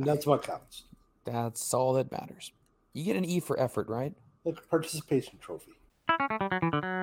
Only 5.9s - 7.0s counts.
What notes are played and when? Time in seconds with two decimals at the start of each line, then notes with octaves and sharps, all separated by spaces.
6.09 E4
6.20 C#4
6.30 A3
6.41 G3
6.52 F#3
6.62 E3
6.73 D3
6.83 F#3